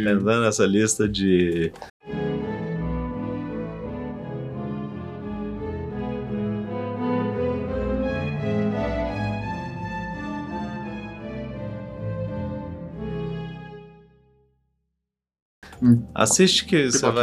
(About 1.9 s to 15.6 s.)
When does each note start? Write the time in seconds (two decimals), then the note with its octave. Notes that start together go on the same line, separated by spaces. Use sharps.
2.06 D2 D3 F3 G#3 B3 G#4
2.41 A2 E3 G#3 A4
2.76 B1 B2 B3 D4
3.11 G#1 G#2 E3 B3 D4 B4
3.47 A1 A2 E3 A3
3.81 D2 D3 G#3 B3 D4
4.17 D2 C3 E3 G#3 B3 G#4
4.52 E2 D3 G#3 D4 F4
4.87 F2 C3 G#3 D4
5.22 A1 G#2 G#3 D4 G#4
5.57 E2 C3 G#3 A4
5.92 C2 B2 G#3 B3 G#4
6.28 A2 E3 G#3 G#4
6.63 G#2 F3 B3
6.97 A2 F3 G#3 B3 A4
7.33 F2 C3 G#3 B3 B4
7.68 B1 B2 G#3 C4 C5
8.03 F2 D3 A3 G#5
8.38 A2 E3 G#3 C4 E5
8.73 B1 A2 F3 B3 D4 E5
9.08 A1 G#2 G#3 G#5
9.43 E2 C3 F3 A5
9.79 A1 G#2 F3 A5
10.14 E2 C3 G#3 D4 A5
10.49 D2 C3 F3 G#3 A5
10.84 B1 A2 E3 G#3 G#5
11.19 C2 B2 A3 D5
11.54 A2 F3 G#3 D4 C5
11.89 A1 G#2 E3 A3 C5
12.25 F2 C3 G#3 D4
12.60 E2 C3 F3
12.95 C2 C3 E3 A3 G#4